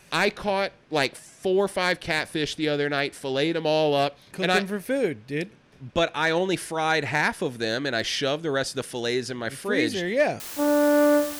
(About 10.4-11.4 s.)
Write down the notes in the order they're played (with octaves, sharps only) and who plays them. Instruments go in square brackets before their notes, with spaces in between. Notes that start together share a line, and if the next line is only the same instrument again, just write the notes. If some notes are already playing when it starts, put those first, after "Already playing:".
[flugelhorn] D4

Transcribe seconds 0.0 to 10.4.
I caught like four or five catfish the other night, filleted them all up, cooking and I, for food, dude. but I only fried half of them and I shoved the rest of the fillets in my fridge. freezer, yeah.